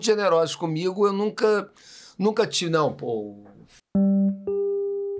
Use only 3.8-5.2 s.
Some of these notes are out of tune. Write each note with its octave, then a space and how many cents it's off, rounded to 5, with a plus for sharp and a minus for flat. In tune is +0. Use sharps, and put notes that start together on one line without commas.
G3 +5
G4 +35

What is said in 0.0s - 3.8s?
generosos comigo. Eu nunca, nunca tive, não, pô,